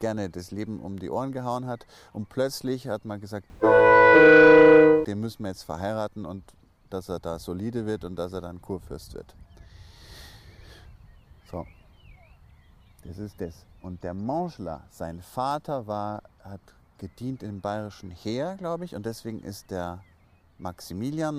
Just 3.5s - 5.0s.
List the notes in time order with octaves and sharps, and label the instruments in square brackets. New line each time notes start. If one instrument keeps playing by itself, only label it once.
[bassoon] A2 [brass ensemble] B4
[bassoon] D#3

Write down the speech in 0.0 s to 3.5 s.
gerne das Leben um die Ohren gehauen hat. Und plötzlich hat man gesagt,